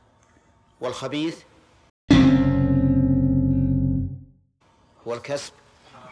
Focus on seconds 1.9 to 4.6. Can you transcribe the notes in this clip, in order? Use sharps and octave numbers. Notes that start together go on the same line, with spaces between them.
F#1 C3 C4 C#4